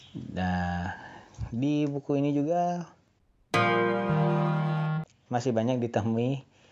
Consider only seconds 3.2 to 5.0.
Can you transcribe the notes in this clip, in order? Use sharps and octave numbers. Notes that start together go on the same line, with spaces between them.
A#2 F3 G3
D#3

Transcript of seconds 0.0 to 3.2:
Nah, di buku ini juga